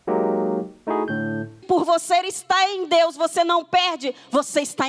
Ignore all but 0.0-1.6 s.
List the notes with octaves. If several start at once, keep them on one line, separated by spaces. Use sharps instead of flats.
F#3 G#3 A#3 D#4 G4
A3 D#4 E4 F#4 G#4
A2 D3 G6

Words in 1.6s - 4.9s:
por você estar em Deus você não perde, você está